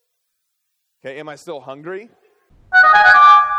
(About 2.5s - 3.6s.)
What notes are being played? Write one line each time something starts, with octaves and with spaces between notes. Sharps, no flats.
F#5
D#5
G#5
F#5
D6